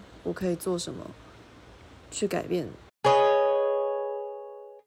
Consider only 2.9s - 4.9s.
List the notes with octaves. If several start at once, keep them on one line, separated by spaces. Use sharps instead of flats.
G#4 B4 C#5 D#5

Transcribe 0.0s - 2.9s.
我可以做什么去改变